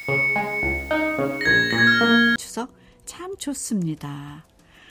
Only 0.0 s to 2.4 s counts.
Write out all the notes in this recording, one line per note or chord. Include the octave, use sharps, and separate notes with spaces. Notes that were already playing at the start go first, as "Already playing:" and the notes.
Already playing: C#7
C#3
G#3
C#2
D#4
C#3
A#6
A#1 G#6
A#2 A#6
G#6
F6
A#3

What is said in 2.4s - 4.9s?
추석 참 좋습니다.